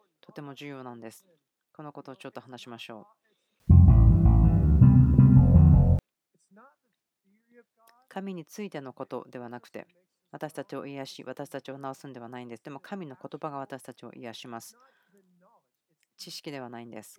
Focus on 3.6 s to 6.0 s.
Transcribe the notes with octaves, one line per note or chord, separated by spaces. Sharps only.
F2 C3 G3
A1
G2 E3
A1
G2 E3
D2
C3 G3 B3
D2
C3 G3 B3
F1
E2 D3 F3
F1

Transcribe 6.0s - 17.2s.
う。神についてのことではなくて、私たちを癒し、私たちを治すんではないんです。でも神の言葉が私たちを癒します。知識ではないんです。